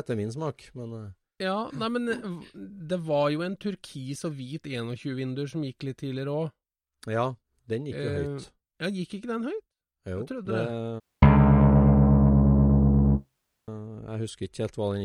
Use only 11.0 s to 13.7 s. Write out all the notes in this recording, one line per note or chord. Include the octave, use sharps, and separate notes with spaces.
C#2 D3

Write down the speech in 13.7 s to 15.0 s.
jeg husker ikke helt hva den